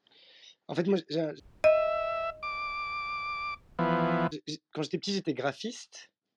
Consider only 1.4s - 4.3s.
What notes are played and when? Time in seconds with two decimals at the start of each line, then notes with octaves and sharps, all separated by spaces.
1.64 D#5 E5
2.43 D6
3.79 E3 F3 B3